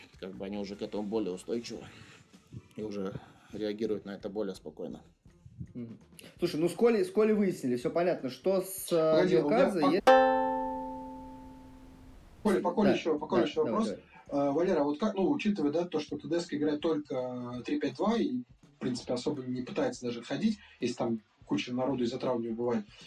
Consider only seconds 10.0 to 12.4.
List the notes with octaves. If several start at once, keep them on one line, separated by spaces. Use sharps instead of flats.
C4 A4